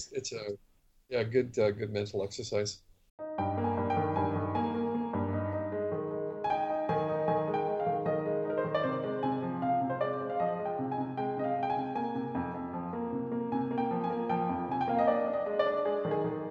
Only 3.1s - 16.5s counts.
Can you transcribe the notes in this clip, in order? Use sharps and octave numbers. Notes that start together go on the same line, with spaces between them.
D#4
G2 G5
A#3
G#5
G2
G5
D#3
G2 G#5
D#3
A#3 G#5
A#3
A#3
G2
D#4
D#4
G#3
D#3
G#3
G#3
G#5
D#4 G5
D#4
D#3 G#5
D#4
D#3 G#5
G#3
G5
G#3
F5
D#3
D#3 D#5
G#3
D#4
A#4
C5
D#3
D5
C3 C5
G#3
C3 G#5
F3
C3 F5
C3
C5
G#3 D5
G#3
F5
F3 D#5
G#3
G5
C3
G#5
C3
G#3 G5
C3 D#5
F5
G#3
G5
G#5
C3
A#3 G#5
C3
F2
F2
F3
A#3
C3
A#3
C3 G#5
A#3
G5
F3
G#5
A#3
F3 G5
F2
C3 G#5
G5
A#3 F5
D#5
D4 D5
D4
D#5
G#3
D5
D4
G#3 G#4
D#3
G#4
D#3